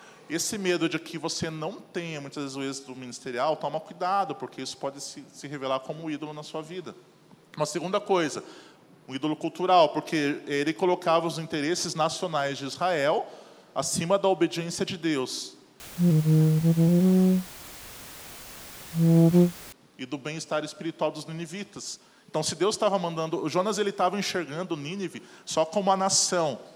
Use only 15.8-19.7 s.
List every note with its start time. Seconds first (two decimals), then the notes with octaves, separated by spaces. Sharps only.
15.98 F3
16.11 D#3
16.23 D#3
16.62 E3
16.75 E3
16.88 F3
17.01 F#3
18.93 E3
19.32 F3